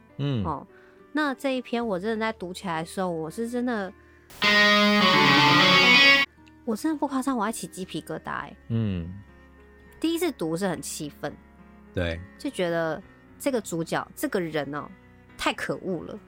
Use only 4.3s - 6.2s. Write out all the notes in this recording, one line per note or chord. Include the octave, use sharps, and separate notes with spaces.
G#3
F#3
D3
C#3
D3
F3
F#3
C#4
B3
C#4